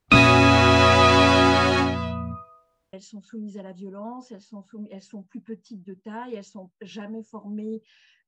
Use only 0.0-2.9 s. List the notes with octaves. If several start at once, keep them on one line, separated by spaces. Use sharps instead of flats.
F2 A#2 C#4 F#4 B4 E5 G#5 D#6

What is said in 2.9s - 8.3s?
Elles sont soumises à la violence, elles sont, elles sont plus petites de taille, elles sont jamais formées